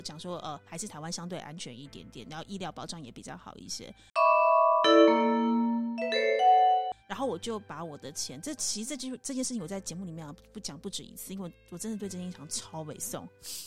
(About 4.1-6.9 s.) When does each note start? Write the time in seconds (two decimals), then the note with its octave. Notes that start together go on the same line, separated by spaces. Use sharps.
4.16 D#5 E5 B5 C#6 D6
4.84 E4 A4 D5
5.08 A#3
5.98 B4 E5
6.12 A4 C5 C#5
6.39 F#5